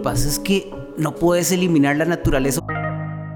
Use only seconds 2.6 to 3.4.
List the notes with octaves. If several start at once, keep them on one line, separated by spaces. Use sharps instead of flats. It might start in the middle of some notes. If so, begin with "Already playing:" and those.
Already playing: G#1
D#3 D#5
F5
D#5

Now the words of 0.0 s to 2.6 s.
pasa es que no puedes eliminar la naturaleza